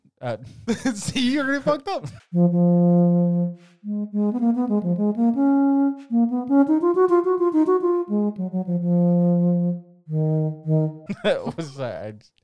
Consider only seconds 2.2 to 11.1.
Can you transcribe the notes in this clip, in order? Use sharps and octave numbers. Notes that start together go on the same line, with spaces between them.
F3
F3
G#3
G#3
B3
A#3
B3
G#3
F3
G#3
A#3
C#4
A#3
B3
C#4
D#4
F4
F#4
F4
F#4
F4
D#4
F#4
F4
G#3
F#3
F#3
F3
F3
D#3
D#3